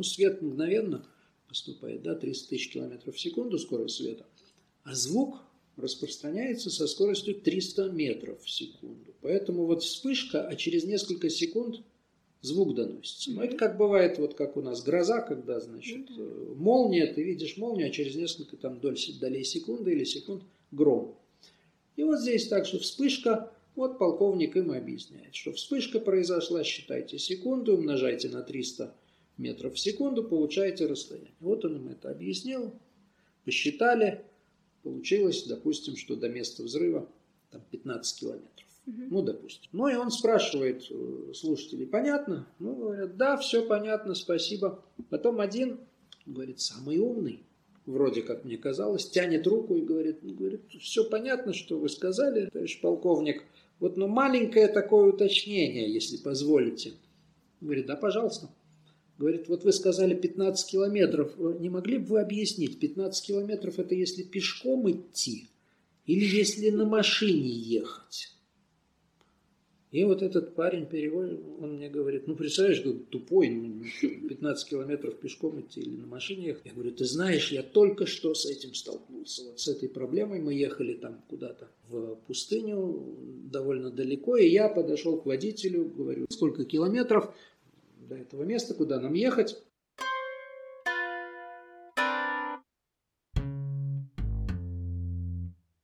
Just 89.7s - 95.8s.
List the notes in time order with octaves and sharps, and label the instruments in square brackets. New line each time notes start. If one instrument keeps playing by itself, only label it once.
[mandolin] C5 C#5
F4 B4
C4 D4 A#4 B4
[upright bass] C#3
G#1
F2